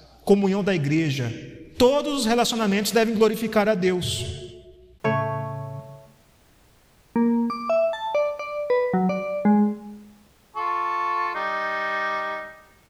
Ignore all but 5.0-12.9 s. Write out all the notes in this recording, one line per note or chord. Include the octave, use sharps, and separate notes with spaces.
A2 C#3 A3 C#5
A#3
D6
E5
A5
D5
D5
B4
F#3
D5
G#3
F4 A4 C#6
G3 D#4